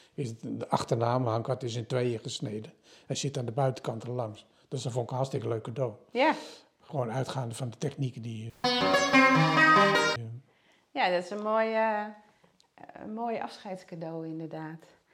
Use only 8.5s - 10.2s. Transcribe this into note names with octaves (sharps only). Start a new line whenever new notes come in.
B3
F#2
C#5
C4
D#3
D#4
G3
A#4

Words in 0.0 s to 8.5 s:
is het, de achternaam, Hankart, is in tweeën gesneden. Hij zit aan de buitenkant er langs. Dus dat vond ik een hartstikke leuk cadeau. ja. Gewoon uitgaande van de technieken die...